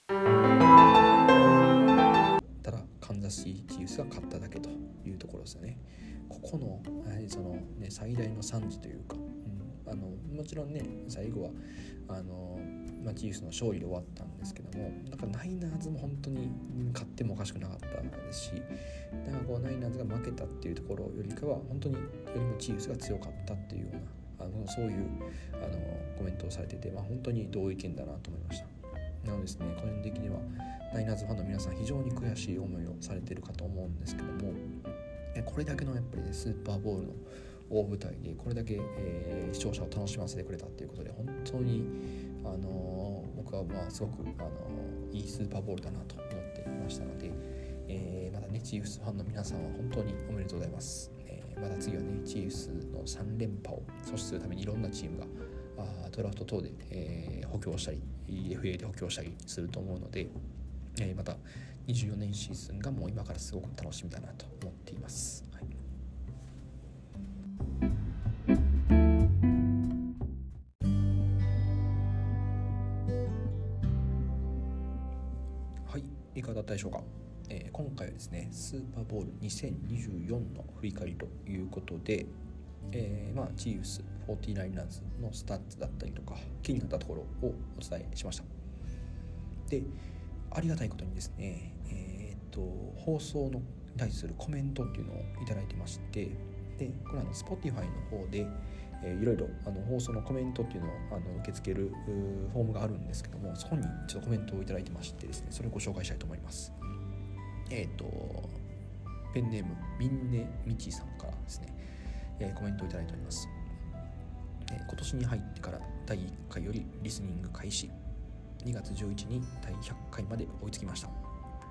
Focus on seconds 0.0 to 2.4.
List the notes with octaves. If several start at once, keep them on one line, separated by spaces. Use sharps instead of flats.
G3
A2
C4
E3 B5
A3 A5
E3 A5
C4
C3 C5
E3
C4
A3
A5
E3 G5
G3 A5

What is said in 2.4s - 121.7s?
ただカンザスシーチースが勝っただけというところですよね。ここのその、ね、最大の惨事というか、うん、あのもちろんね最後はあの、ま、チーフスの勝利で終わったんですけどもなんかナイナーズも本当に勝ってもおかしくなかったですしだかこうナイナーズが負けたっていうところよりかは本当によりもチーフスが強かったっていうようなあのそういうあのコメントをされてて、まあ、本当に同意見だなと思いました。なのですね個人的にはナイナーズファンの皆さん非常に悔しい思いをされてるかと思うんですけどもこれだけのやっぱり、ね、スーパーボールの大舞台でこれだけ、えー、視聴者を楽しませてくれたっていうことで本当に、あのー、僕はまあすごく、あのー、いいスーパーボールだなと思っていましたので、えまたねチーフスファンの皆さんは本当におめでとうございます、えまた次はねチーフスの3連覇を阻止するためにいろんなチームが あドラフト等で、え補強したり FA で補強したりすると思うので、えまた 24年シーズンがもう今からすごく楽しみだなと思っています。はい。いかがだったでしょうか、えー、今回はですねスーパーボール2024の振り返りということで、えー、まあ、チーフス 49ers のスタッツだったりとか気になったところをお伝えしました。でありがたいことにですねえー、っと放送のに対するコメントっていうのを頂いてまして でこれはの Spotify の方で、えー、いろいろあの放送のコメントっていうのをあの受け付けるフォームがあるんですけどもそこにちょっとコメントを頂いてましてですねそれをご紹介したいと思います。えっ、ー、とペンネームみんねみちさんからですね、えー、コメントを頂いております、え今年に入ってから第1回よりリスニング開始。2月11日に第100回まで追いつきました。